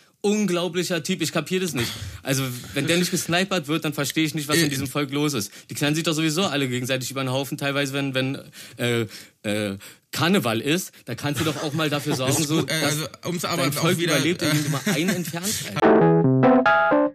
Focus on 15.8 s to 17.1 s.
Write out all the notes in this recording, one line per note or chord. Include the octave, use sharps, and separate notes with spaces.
A3 D#4 E4 F#4 G4 A4
E3 G#4
C3
B3 C4 E5
E5 G#5 D#6 F6
D4 C5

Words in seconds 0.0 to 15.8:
Unglaublicher Typ, ich kapier das nicht. Also, wenn der nicht gesnipert wird, dann verstehe ich nicht, was in diesem Volk los ist. Die knallen sich doch sowieso alle gegenseitig über den Haufen, teilweise, wenn, wenn äh, äh, Karneval ist, da kannst du doch auch mal dafür sorgen, so, äh, dass also, um's aber dein auch Volk wieder, überlebt, äh, indem du mal einen entfernst, Alter.